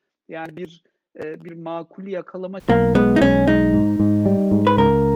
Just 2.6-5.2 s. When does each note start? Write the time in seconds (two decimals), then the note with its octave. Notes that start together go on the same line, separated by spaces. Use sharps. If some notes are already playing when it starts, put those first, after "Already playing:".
2.69 B1 A#3
2.95 G#3 B3
3.16 D#4
3.21 B1 C#4
3.47 G#3 D#4
3.73 G#2
4.00 G#2
4.26 G3
4.51 G#2
4.67 B4
4.78 C#2 A#4